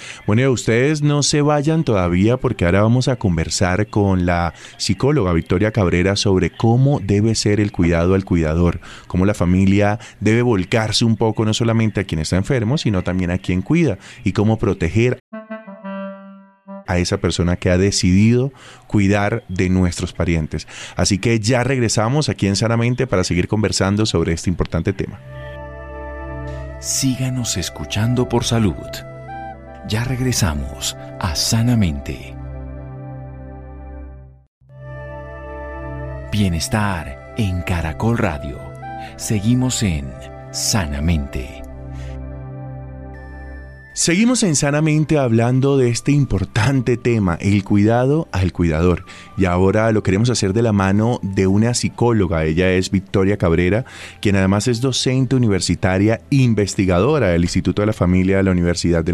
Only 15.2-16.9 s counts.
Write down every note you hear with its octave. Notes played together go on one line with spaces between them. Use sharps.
A3
A3
G3
G3
G3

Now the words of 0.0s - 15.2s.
Bueno, ustedes no se vayan todavía porque ahora vamos a conversar con la psicóloga Victoria Cabrera sobre cómo debe ser el cuidado al cuidador, cómo la familia debe volcarse un poco no solamente a quien está enfermo, sino también a quien cuida y cómo proteger